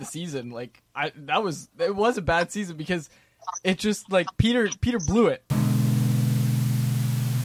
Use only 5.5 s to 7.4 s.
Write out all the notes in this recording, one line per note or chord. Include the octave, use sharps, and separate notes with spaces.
B2 D3 G#3